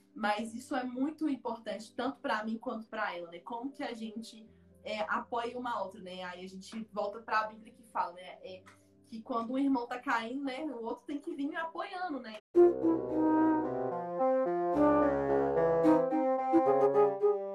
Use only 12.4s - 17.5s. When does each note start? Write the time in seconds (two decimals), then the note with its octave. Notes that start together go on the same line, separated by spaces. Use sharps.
12.55 C2 F4
12.82 B2 E4
13.09 C2 D#4
13.36 B2
13.64 C3
13.92 F3
14.19 C4
14.46 F3
14.73 C#2 D4
15.01 C#3
15.29 C#2
15.56 E3
15.83 C4 D#4
16.11 C4 D#4
16.38 C4
16.52 E4
16.65 C#3 G#4
16.80 G#4
16.93 G3 G#4
17.20 G3 G#4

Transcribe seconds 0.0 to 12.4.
mas isso é muito importante, tanto para mim quanto para ela, né? Como que a gente é, apoia uma outra, né? Aí a gente volta para a Bíblia que fala, né? É, que quando um irmão tá caindo, né, o outro tem que vir apoiando, né?